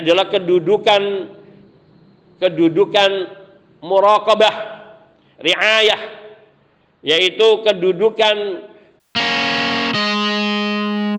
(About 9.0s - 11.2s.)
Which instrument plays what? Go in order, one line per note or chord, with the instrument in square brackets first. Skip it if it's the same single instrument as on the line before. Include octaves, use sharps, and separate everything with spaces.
[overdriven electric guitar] A#3 C#4
G#3 D#5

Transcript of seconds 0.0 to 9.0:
adalah kedudukan kedudukan muraqabah riayah yaitu kedudukan